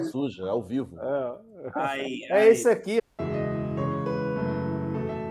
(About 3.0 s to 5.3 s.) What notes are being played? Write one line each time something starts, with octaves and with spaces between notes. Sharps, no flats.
F#1 E2 B2 G#3 E5
D#5
E2 C#3 G#3 C#5
B4
F#1 F#2 E3 A3
E2 B2 A3 A4
E5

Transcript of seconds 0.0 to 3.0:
suja, ao vivo. É, aí, é aí. esse aqui,